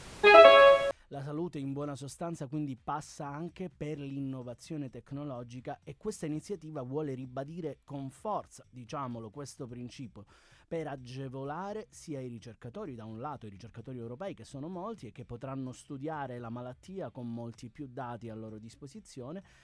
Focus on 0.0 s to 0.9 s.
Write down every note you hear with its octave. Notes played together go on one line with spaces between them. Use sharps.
G#4
E5
C#5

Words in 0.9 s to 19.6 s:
La salute in buona sostanza quindi passa anche per l'innovazione tecnologica e questa iniziativa vuole ribadire con forza, diciamolo, questo principio per agevolare sia i ricercatori, da un lato i ricercatori europei che sono molti e che potranno studiare la malattia con molti più dati a loro disposizione,